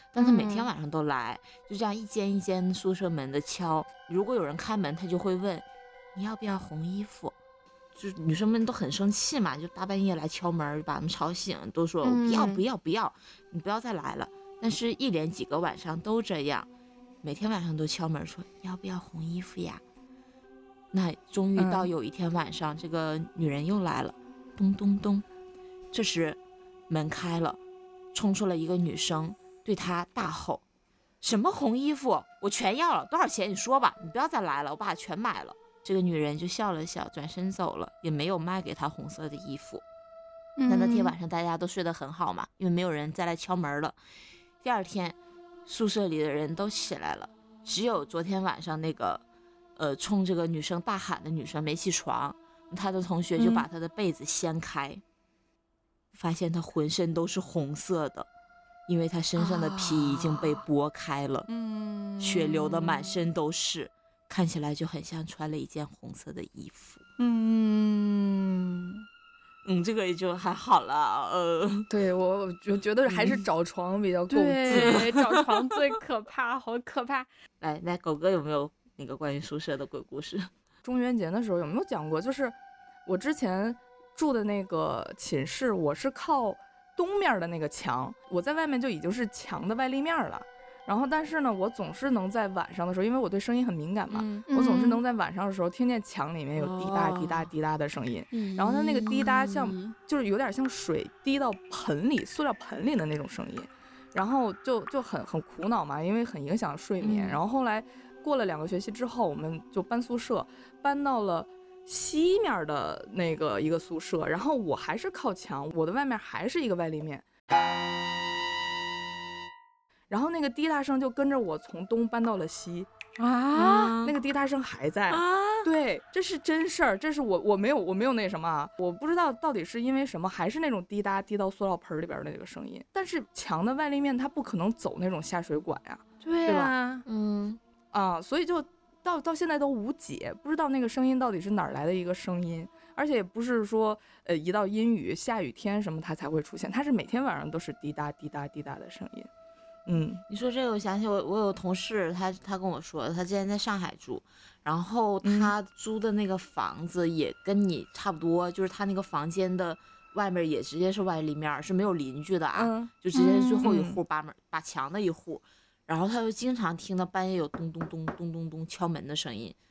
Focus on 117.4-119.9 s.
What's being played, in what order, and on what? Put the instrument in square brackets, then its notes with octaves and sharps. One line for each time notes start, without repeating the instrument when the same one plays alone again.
[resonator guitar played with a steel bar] F2 F3 G#5 [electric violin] A#5 B5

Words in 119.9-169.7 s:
然后那个滴答声就跟着我从东搬到了西，啊，那个滴答声还在。啊，对，这是真事儿，这是我我没有我没有那什么啊，我不知道到底是因为什么，还是那种滴答滴到塑料盆里边的那个声音。但是墙的外立面它不可能走那种下水管呀、对对吧啊，嗯，啊，所以就到到现在都无解，不知道那个声音到底是哪儿来的一个声音，而且也不是说呃一到阴雨下雨天什么它才会出现，它是每天晚上都是滴答滴答滴答的声音。嗯。你说这个，我想起我我有同事，他他跟我说，他之前在上海住，然后他租的那个房子也跟你差不多，就是他那个房间的外面也直接是外立面，是没有邻居的啊，嗯就直接是最后一嗯户把门把墙的一户，然后他就经常听到半夜有咚咚咚咚咚咚敲门的声音，